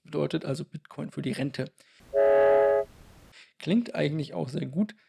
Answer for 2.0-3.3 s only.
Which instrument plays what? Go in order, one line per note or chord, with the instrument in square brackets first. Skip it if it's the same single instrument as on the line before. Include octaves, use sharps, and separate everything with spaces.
[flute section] G#4 C#5 E5